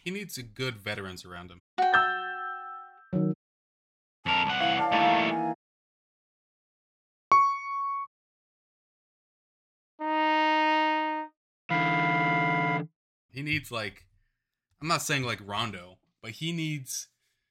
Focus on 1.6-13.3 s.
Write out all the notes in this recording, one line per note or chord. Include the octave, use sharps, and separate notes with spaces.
F#4 G5
E6 G6 A6
D#3 F#3
F2 A#4 A5
C2 F#5
E3 F5 C#6
D4 F5 A5
D#3 E3 G3 A3 A#3
G#5
C#6
D#4
D3 E3 F5 B5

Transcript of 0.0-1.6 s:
He needs a good veterans around him.